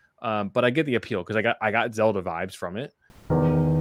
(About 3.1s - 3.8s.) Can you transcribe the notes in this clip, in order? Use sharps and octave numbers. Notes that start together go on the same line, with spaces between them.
E2 D#3